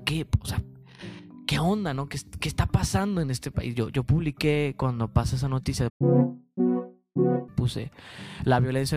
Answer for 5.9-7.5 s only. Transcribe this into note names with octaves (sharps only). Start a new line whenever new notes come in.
C#3 F3 B3
F#3 B3 F#4
C#3 F3 B3 F#4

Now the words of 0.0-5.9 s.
qué? O sea, ¿qué onda, no? ¿Qué, está pasando en este país? Yo, publiqué, cuando pasa esa noticia,